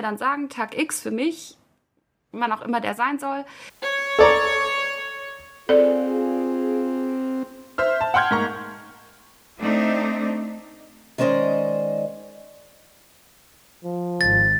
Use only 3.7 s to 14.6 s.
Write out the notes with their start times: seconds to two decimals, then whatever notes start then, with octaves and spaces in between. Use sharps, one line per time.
3.83 C#5
4.19 A4 D5 A#5
5.69 C4 F4 G#4 A4 D5
7.78 C5 E5 F6
8.01 A5
8.14 F#5 G5 C6 F6 G6 G#6
8.31 G#2 A#3 A#5 C#6
9.59 A3 C4 D4 D#4
11.18 D#3 G#3 C#4 C5 D5 D#5
13.85 F3
14.21 G#1 A6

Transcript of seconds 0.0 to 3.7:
dann sagen, Tag X für mich, wann auch immer der sein soll,